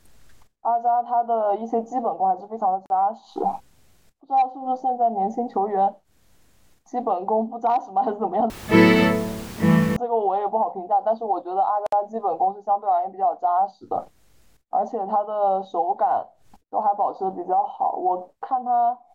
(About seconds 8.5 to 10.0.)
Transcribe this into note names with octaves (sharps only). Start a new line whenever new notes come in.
A2 F#3 B3 E4 A4
G2 E3 A3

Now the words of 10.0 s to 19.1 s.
这个我也不好评价。但是我觉得阿扎基本功是相对而言比较扎实的，而且他的手感都还保持的比较好。我看他